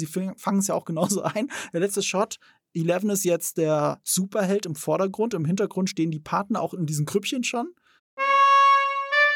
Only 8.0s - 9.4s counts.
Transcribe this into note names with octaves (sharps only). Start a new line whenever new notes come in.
C#5
D5